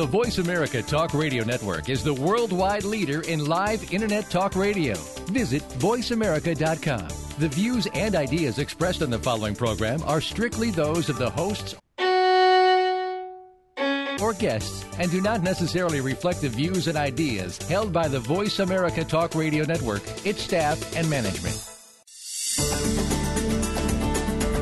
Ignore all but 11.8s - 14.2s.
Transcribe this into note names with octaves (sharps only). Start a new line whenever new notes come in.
F#4
C#4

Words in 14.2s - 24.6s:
or guests and do not necessarily reflect the views and ideas held by the Voice America Talk Radio Network, its staff, and management.